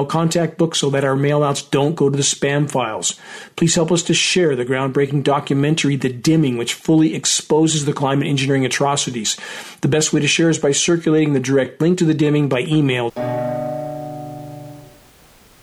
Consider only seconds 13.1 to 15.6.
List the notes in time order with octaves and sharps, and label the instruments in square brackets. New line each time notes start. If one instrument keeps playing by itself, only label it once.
[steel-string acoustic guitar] B2 D3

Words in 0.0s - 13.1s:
contact book so that our mailouts don't go to the spam files. Please help us to share the groundbreaking documentary, The Dimming, which fully exposes the climate engineering atrocities. The best way to share is by circulating the direct link to The Dimming by email